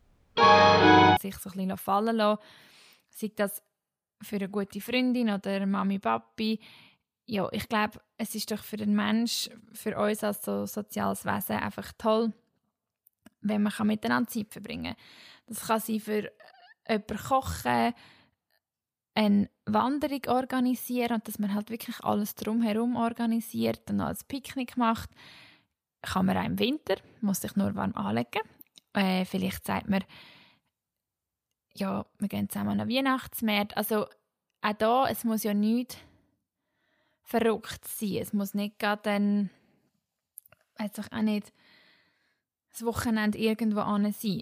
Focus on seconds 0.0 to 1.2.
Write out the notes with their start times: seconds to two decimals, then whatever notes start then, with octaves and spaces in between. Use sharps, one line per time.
0.38 G2 A4 A#4 D#5 G#5 C#6
0.80 D#4 F#4 F#5 G#5 B5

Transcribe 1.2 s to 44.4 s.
sich so ein bisschen fallen lassen sei das für eine gute Freundin oder Mami, Papi, ja, ich glaube, es ist doch für den Mensch, für uns als so soziales Wesen einfach toll, wenn man miteinander Zeit verbringen kann. Das kann sein für jemanden kochen, eine Wanderung organisieren und dass man halt wirklich alles drumherum organisiert und als Picknick macht. Kann man auch im Winter, muss sich nur warm anlegen. Äh, vielleicht sagt man, ja, wir gehen zusammen an Weihnachtsmarkt. Also auch da, es muss ja nicht verrückt sein. Es muss nicht gerade dann, weiß ich auch nicht, das Wochenende irgendwo an sein.